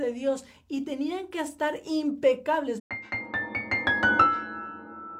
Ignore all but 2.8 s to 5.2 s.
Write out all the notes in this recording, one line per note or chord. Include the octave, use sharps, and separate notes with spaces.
C7
C7
A6
C#7
C7
G#6
F#6
E6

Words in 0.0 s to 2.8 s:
de Dios y tenían que estar impecables,